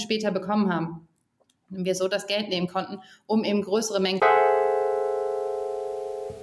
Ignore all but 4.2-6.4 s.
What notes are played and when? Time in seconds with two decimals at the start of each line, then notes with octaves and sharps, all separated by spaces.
4.22 G#4 A4 C5 E5 F#5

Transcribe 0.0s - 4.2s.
später bekommen haben. Und wir so das Geld nehmen konnten, um eben größere Mengen